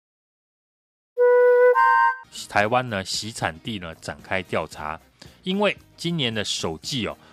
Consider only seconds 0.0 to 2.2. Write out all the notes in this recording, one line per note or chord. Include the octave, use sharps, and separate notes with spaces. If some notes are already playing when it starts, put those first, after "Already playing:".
B4
A#5 C6 G6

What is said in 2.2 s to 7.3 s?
台湾呢洗产地呢展开调查，因为今年的首季哦，